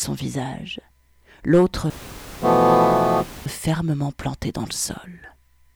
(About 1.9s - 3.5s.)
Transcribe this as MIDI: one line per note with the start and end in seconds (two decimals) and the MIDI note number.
2.43 3.20 47
2.43 3.20 52
2.43 3.20 53
2.43 3.20 57
2.43 3.20 59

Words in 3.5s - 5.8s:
fermement planté dans le sol.